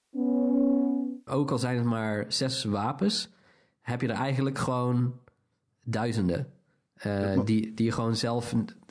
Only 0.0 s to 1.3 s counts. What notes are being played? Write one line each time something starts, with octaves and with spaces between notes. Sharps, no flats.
B3 C#4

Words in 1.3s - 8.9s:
ook al zijn het maar zes wapens, heb je er eigenlijk gewoon duizenden. Uh, die, die je gewoon zelf